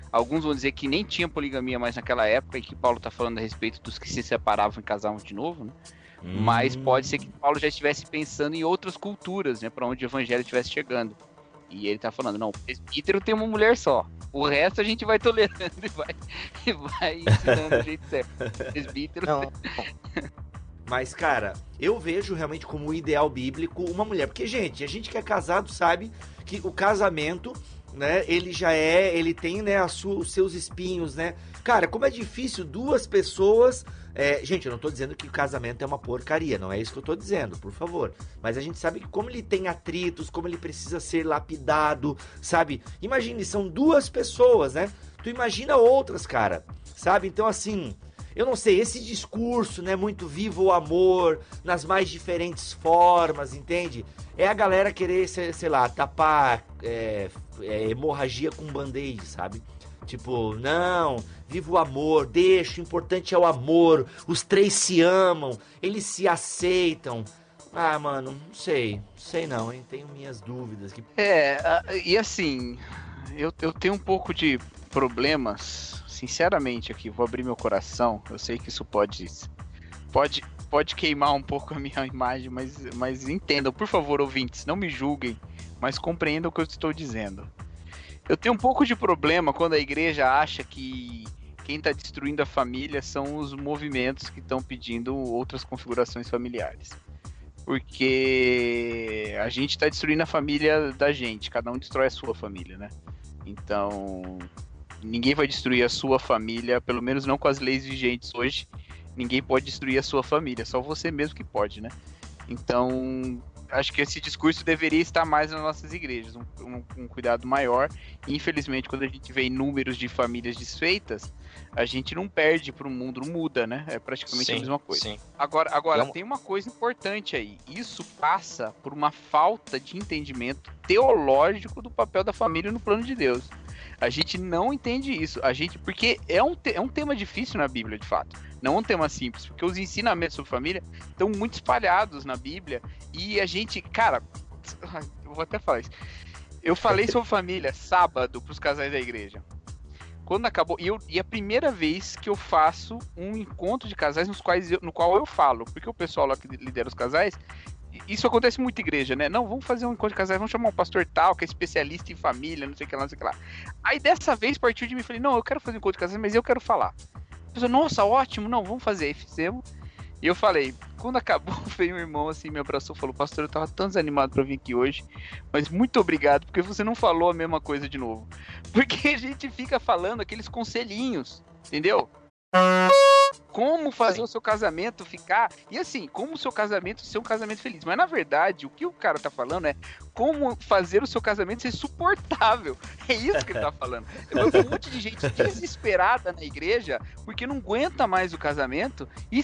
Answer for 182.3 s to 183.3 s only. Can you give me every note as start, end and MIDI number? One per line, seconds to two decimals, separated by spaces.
182.54 182.89 54
182.90 183.24 73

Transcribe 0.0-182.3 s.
Alguns vão dizer que nem tinha poligamia mais naquela época e que Paulo está falando a respeito dos que se separavam e casavam de novo, né? Mas hum. pode ser que Paulo já estivesse pensando em outras culturas, né? Para onde o evangelho estivesse chegando. E ele tá falando, não, o presbítero tem uma mulher só. O resto a gente vai tolerando e vai, e vai ensinando do jeito certo. Presbítero. Não. Mas, cara, eu vejo realmente como ideal bíblico uma mulher. Porque, gente, a gente que é casado sabe que o casamento né? Ele já é, ele tem, né, sua, os seus espinhos, né? Cara, como é difícil duas pessoas. É, gente, eu não tô dizendo que o casamento é uma porcaria, não é isso que eu tô dizendo, por favor. Mas a gente sabe que como ele tem atritos, como ele precisa ser lapidado, sabe? Imagine, são duas pessoas, né? Tu imagina outras, cara, sabe? Então, assim. Eu não sei, esse discurso, né, muito vivo o amor, nas mais diferentes formas, entende? É a galera querer, sei, sei lá, tapar é, é, hemorragia com band-aid, sabe? Tipo, não, viva o amor, deixa, o importante é o amor, os três se amam, eles se aceitam. Ah, mano, não sei, sei não, hein? Tenho minhas dúvidas. Que... É, e assim, eu, eu tenho um pouco de problemas, sinceramente aqui, vou abrir meu coração, eu sei que isso pode pode pode queimar um pouco a minha imagem, mas, mas entendam, por favor, ouvintes, não me julguem, mas compreendam o que eu estou dizendo. Eu tenho um pouco de problema quando a igreja acha que quem está destruindo a família são os movimentos que estão pedindo outras configurações familiares. Porque a gente está destruindo a família da gente, cada um destrói a sua família, né? Então, ninguém vai destruir a sua família, pelo menos não com as leis vigentes hoje. Ninguém pode destruir a sua família, só você mesmo que pode, né? Então, acho que esse discurso deveria estar mais nas nossas igrejas, um, um, um cuidado maior. E, infelizmente, quando a gente vê números de famílias desfeitas, a gente não perde para o mundo, não muda, né? É praticamente sim, a mesma coisa. Sim. Agora, agora tem uma coisa importante aí. Isso passa por uma falta de entendimento teológico do papel da família no plano de Deus. A gente não entende isso. A gente, porque é um, é um tema difícil na Bíblia, de fato. Não é um tema simples, porque os ensinamentos sobre família estão muito espalhados na Bíblia e a gente, cara, eu vou até falar isso. Eu falei sobre família sábado para os casais da igreja. Quando acabou, e, eu, e a primeira vez que eu faço um encontro de casais nos quais eu, no qual eu falo, porque o pessoal lá que lidera os casais, isso acontece muito em igreja, né? Não, vamos fazer um encontro de casais, vamos chamar um pastor tal, que é especialista em família, não sei o que lá, não sei o que lá. Aí dessa vez partiu de mim e falei, não, eu quero fazer um encontro de casais, mas eu quero falar. Eu falei, nossa, ótimo, não, vamos fazer. Aí fizemos. E eu falei, quando acabou, veio um irmão assim, me abraçou, falou, pastor, eu tava tão desanimado pra vir aqui hoje, mas muito obrigado, porque você não falou a mesma coisa de novo. Porque a gente fica falando aqueles conselhinhos, entendeu?